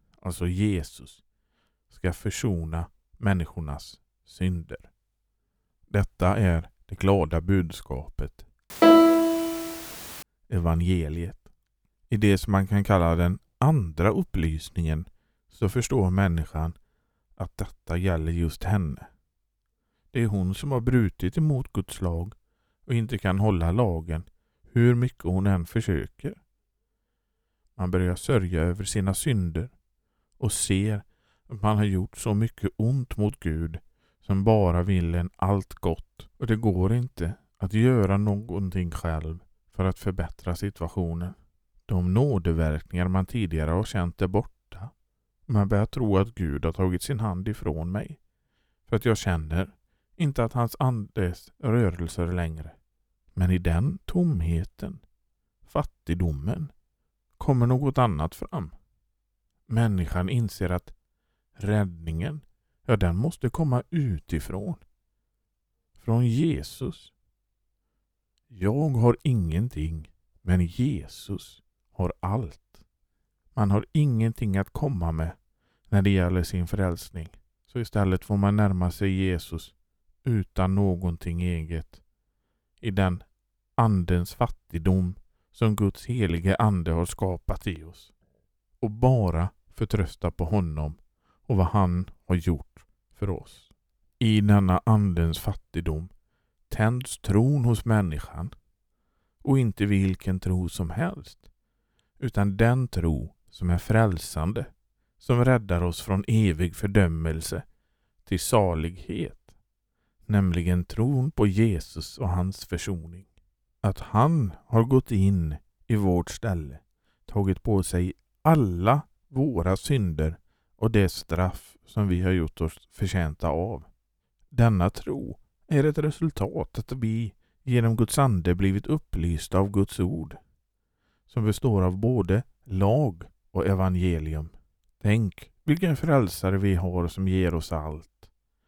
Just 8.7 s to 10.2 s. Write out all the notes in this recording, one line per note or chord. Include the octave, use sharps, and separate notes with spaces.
E4